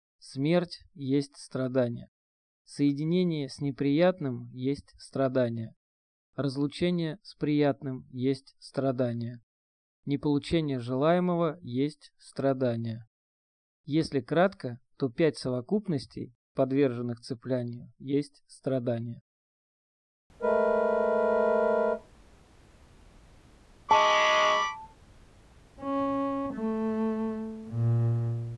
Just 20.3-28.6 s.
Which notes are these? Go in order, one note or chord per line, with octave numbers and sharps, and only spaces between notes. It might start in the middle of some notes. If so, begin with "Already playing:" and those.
G#3 A3 A#4 B4
G#3 A5 B5 C#6 D6
C#4
A3
A#2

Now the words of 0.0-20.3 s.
смерть есть страдание, соединение с неприятным есть страдание, Разлучение с приятным есть страдание. Неполучение желаемого есть страдание. Если кратко, то пять совокупностей, подверженных цеплянию, есть страдание.